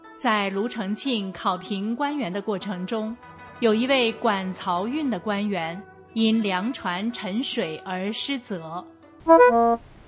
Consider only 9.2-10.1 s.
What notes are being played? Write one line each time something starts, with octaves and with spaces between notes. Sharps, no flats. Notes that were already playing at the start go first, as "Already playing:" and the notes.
E4
B4
A#3